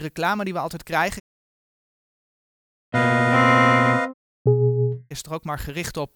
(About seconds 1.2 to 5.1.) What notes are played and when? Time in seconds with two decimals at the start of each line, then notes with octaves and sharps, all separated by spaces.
2.94 B2 A#3 B4 D#5 F5
3.30 C4
4.46 B2 G#4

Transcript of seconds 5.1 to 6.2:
is er ook maar gericht op